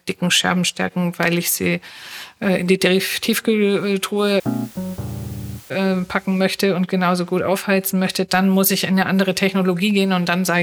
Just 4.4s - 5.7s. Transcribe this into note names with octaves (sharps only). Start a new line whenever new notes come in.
B2 A3 B3 C#4
G1 F#3
E2 G2 A#2 C#3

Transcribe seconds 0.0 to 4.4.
dicken Scherbenstärken, weil ich sie äh, in die Tiefkühltruhe